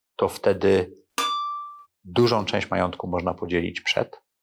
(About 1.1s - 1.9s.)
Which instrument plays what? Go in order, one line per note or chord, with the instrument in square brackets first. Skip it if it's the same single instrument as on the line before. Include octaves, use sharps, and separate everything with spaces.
[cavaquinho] D6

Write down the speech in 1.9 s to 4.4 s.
dużą część majątku można podzielić przed.